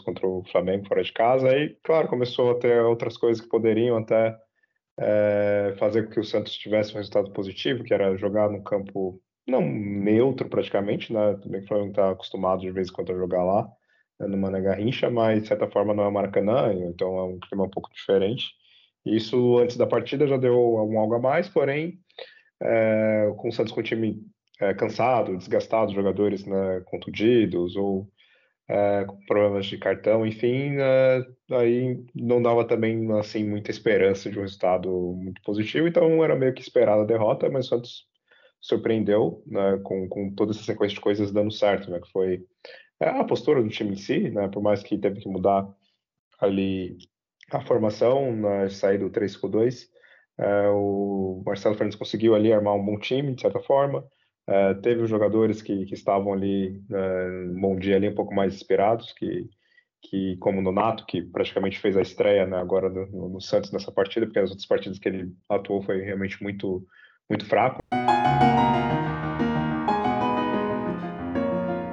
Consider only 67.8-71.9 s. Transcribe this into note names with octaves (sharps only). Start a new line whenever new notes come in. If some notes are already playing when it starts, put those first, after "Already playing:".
B2 F#5
F4 G#5
C#2 F#5
A#3 F#5
B2 A#5
F4 A#5
D#3
D#2
D#2
A#3
D#3
D#2
G#3 G#5
B2 F#5
B2 B4
D#4 B4
G#3
B2
F3
F4
F2
A#3 C#5
F3
F4